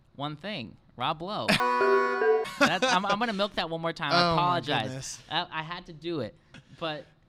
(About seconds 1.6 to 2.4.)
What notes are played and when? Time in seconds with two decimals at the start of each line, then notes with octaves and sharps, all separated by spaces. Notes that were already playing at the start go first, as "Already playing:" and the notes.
Already playing: B3 F#4 B4
1.81 G4
2.21 A4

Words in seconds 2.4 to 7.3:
That's, I'm, I'm going to milk that one more time. I Oh, apologize. I, I had to do it, but